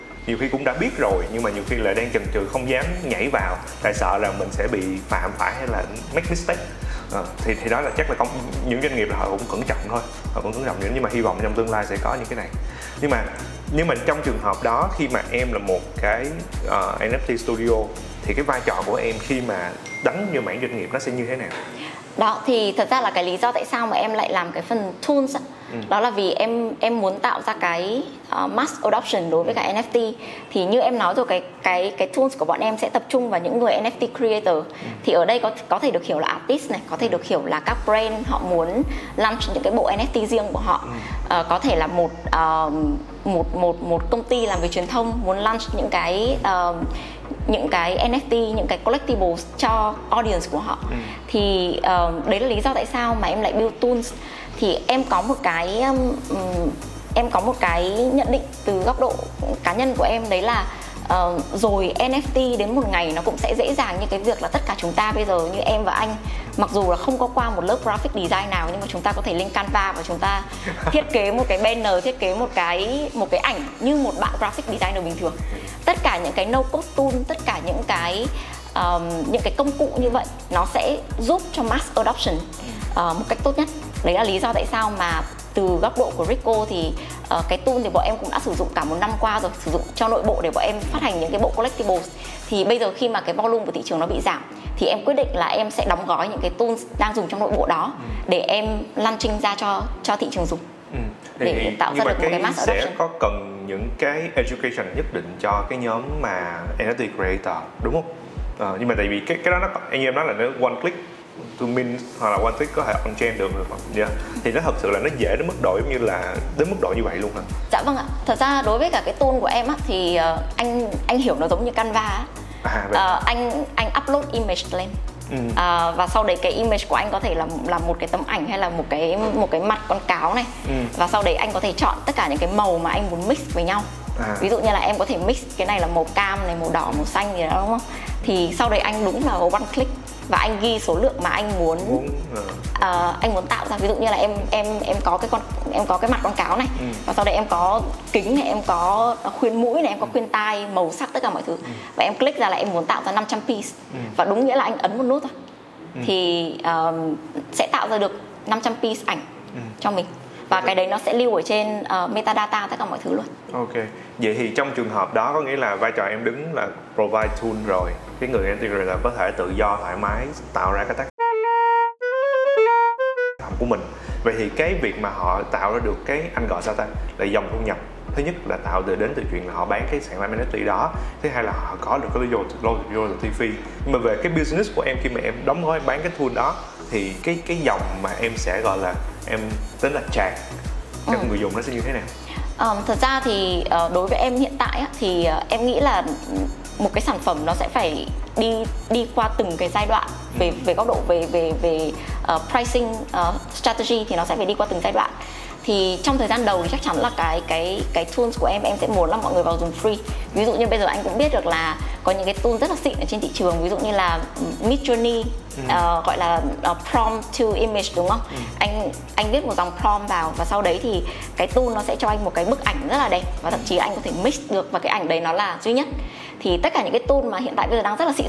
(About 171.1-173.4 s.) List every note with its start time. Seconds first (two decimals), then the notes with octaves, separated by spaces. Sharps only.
171.19 A#4
171.32 A4
171.44 A#4
172.02 B4
172.12 C5
172.23 C#5
172.34 C5
172.45 C#5
172.57 A4
172.67 A#4
172.99 C5
173.17 B4